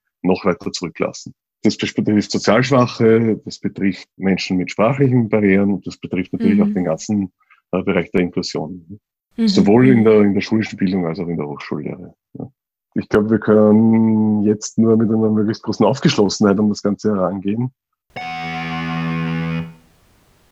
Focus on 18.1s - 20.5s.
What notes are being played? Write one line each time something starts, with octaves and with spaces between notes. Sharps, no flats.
E2 F#5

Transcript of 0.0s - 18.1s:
noch weiter zurücklassen. Das betrifft Sozialschwache, das betrifft Menschen mit sprachlichen Barrieren und das betrifft natürlich mhm. auch den ganzen äh, Bereich der Inklusion. Mhm. Sowohl in der, in der schulischen Bildung als auch in der Hochschullehre. Ja. Ich glaube, wir können jetzt nur mit einer möglichst großen Aufgeschlossenheit um das Ganze herangehen